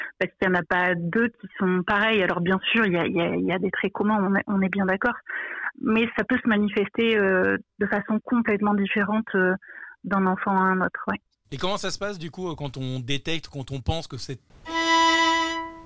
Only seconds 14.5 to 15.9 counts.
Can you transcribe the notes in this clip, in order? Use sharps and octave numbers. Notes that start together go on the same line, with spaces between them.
E4 B5